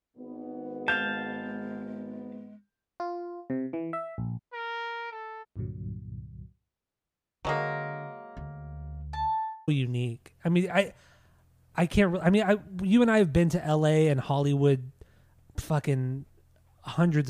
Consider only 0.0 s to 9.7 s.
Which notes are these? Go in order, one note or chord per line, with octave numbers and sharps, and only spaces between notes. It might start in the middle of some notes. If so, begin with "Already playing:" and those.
G#1 G#2 B3
G#3 F5 A5 G6
F4
C3
E3
E5
A#1
A#4
A4
C2 G2 A#2 D3 F#3
D3 F#3 G#3 A#3
D2
A5